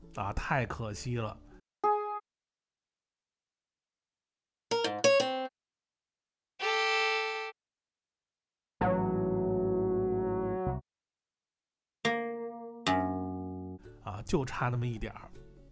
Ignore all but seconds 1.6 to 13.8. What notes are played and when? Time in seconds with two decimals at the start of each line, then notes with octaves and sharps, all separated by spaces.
1.84 G#4
4.71 A#4
4.84 G#2
5.04 C#5
5.20 C4
6.60 G4 A4
8.81 A1 G#2 E3 F#3
10.66 C2
12.05 A#3
12.86 F#2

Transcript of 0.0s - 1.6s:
啊，太可惜了